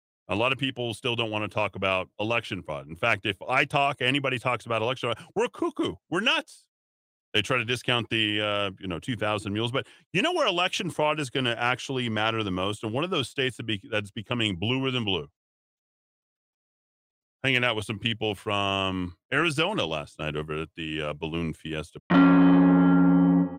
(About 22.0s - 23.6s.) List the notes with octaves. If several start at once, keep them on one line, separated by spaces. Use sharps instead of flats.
F2 C#4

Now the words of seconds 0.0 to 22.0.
A lot of people still don't want to talk about election fraud. In fact, if I talk, anybody talks about election fraud, we're cuckoo. We're nuts. They try to discount the uh, you know 2,000 mules, but you know where election fraud is going to actually matter the most, and one of those states that be, that's becoming bluer than blue. Hanging out with some people from Arizona last night over at the uh, Balloon Fiesta